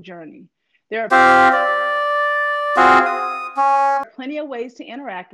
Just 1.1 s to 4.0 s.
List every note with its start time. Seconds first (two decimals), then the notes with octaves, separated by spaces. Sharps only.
1.11 C4 F4 G4 C5
1.53 D5
2.77 C4 F4 F#4 G#4
3.06 D#6
3.57 C#4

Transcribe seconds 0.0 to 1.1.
journey. There are